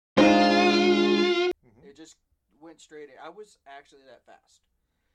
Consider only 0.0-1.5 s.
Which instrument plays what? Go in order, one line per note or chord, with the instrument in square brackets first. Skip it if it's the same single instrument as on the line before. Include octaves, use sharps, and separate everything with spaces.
[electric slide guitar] G#3 D4 G#4 [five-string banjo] D#4 C5 [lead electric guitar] F4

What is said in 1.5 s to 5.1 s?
Mhm. It just went straight in. I was actually that fast,